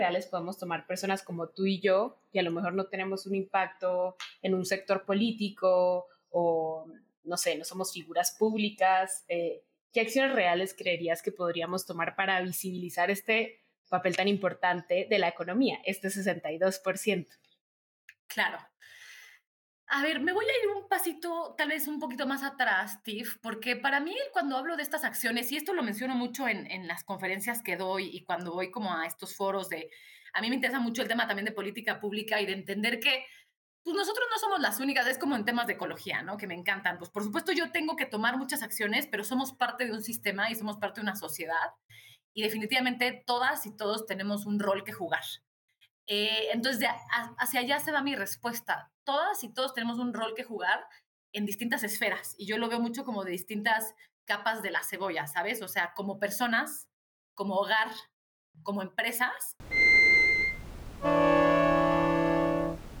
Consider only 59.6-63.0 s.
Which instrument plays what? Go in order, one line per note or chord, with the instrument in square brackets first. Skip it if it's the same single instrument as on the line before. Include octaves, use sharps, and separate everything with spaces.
[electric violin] C7
[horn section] E3 D4 C#5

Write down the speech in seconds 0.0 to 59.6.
reales podemos tomar personas como tú y yo, que a lo mejor no tenemos un impacto en un sector político o, no sé, no somos figuras públicas? Eh, ¿Qué acciones reales creerías que podríamos tomar para visibilizar este papel tan importante de la economía, este 62%? Claro. A ver, me voy a ir un pasito, tal vez un poquito más atrás, Tiff, porque para mí cuando hablo de estas acciones, y esto lo menciono mucho en, las conferencias que doy y cuando voy como a estos foros de, a mí me interesa mucho el tema también de política pública y de entender que pues nosotros no somos las únicas, es como en temas de ecología, ¿no? Que me encantan. Pues por supuesto yo tengo que tomar muchas acciones, pero somos parte de un sistema y somos parte de una sociedad y definitivamente todas y todos tenemos un rol que jugar. Eh, entonces, hacia allá se va mi respuesta. Todas y todos tenemos un rol que jugar en distintas esferas y yo lo veo mucho como de distintas capas de la cebolla, ¿sabes? O sea, como personas, como hogar, como empresas